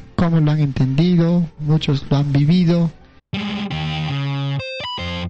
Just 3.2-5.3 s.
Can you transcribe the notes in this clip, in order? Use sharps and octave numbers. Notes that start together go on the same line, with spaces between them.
G3 G#3
D#3 G4
C#3
C5
D5 B5
F2 C5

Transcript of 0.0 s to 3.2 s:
¿Cómo lo han entendido? Muchos lo han vivido,